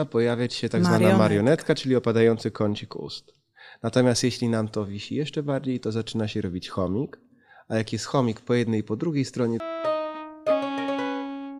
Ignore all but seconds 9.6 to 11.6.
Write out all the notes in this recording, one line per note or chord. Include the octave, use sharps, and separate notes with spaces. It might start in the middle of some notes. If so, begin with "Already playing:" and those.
Already playing: E4
D#4 D#5
C#4 D#5
C#5
A#4
C#5
B4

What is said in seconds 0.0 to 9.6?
pojawiać się tak zwana Marionetka. marionetka, czyli opadający kącik ust. Natomiast jeśli nam to wisi jeszcze bardziej, to zaczyna się robić chomik, a jak jest chomik po jednej i po drugiej stronie,